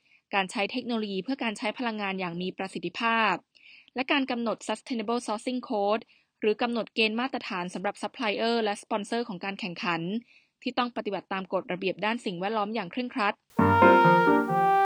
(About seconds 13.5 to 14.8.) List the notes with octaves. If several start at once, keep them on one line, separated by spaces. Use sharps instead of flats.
G2 A#4
G3 C4 F4 C5
F3
A#3 D4 G4
F3 G4